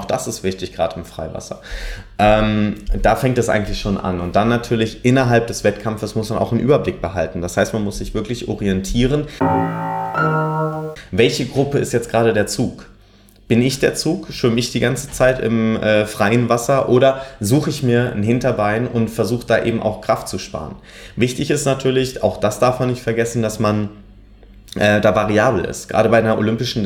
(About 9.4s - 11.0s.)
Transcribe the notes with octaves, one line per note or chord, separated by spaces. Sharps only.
A1
D#3 E6 F6